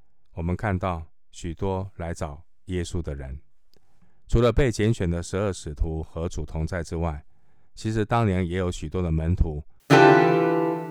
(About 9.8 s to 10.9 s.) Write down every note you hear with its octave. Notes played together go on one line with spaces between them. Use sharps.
D3 E3 F4 G4 A4 B4